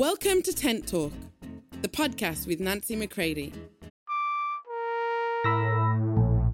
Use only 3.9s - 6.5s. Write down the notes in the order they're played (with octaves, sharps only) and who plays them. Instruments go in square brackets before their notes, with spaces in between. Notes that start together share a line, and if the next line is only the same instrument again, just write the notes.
[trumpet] D6
A#4
[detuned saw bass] A2 [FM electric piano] B5 E6 A#6
[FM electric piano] A#1